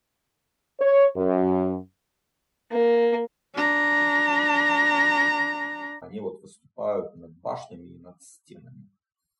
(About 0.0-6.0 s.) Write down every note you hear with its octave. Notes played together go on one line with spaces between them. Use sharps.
C#5
F#2
A#3
D4 A#5